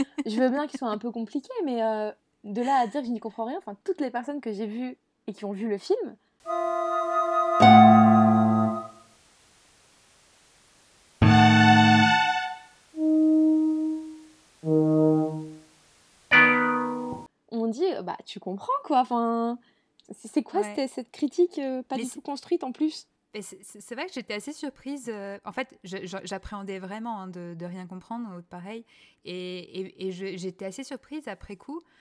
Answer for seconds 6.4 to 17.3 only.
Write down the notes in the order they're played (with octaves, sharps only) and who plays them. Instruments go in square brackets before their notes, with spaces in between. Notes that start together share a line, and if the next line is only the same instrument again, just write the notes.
[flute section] F4 E5 D#6
[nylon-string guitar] A2 F#5
[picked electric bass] A2 D#3 [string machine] F#5 A5
[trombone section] D#4
D#3
[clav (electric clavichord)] D#3 B3 D5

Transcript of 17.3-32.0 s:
ont dit Bah, tu comprends quoi. Enfin, c'est quoi cette, critique euh, pas du tout construite en plus? C'est vrai que j'étais assez surprise. en fait, j'appréhendais vraiment hein, de, de, rien comprendre, pareil. Et, et, j'étais assez surprise après coup